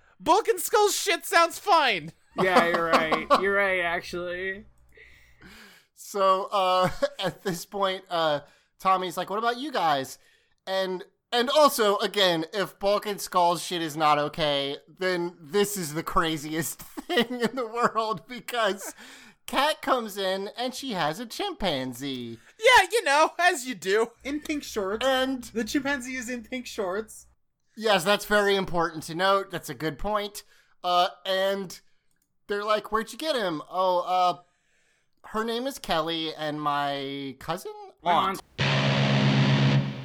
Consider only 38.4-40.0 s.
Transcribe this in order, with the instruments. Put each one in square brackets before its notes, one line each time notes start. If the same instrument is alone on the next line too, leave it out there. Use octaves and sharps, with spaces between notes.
[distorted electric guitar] C#2 C3